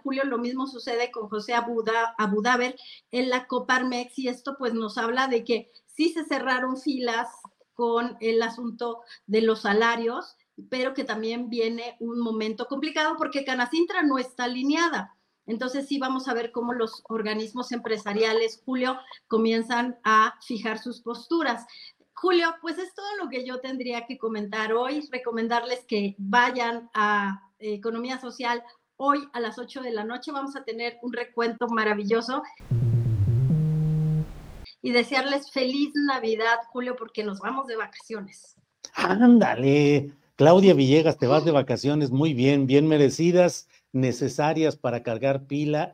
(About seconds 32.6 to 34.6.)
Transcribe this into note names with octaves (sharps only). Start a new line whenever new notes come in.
A#2
A#2
A#2
A2
G2
A#2
C3
D#3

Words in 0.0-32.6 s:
Julio, lo mismo sucede con José Abudaber en la Coparmex y esto pues nos habla de que sí se cerraron filas con el asunto de los salarios, pero que también viene un momento complicado porque Canacintra no está alineada. Entonces sí vamos a ver cómo los organismos empresariales, Julio, comienzan a fijar sus posturas. Julio, pues es todo lo que yo tendría que comentar hoy, recomendarles que vayan a Economía Social hoy a las 8 de la noche vamos a tener un recuento maravilloso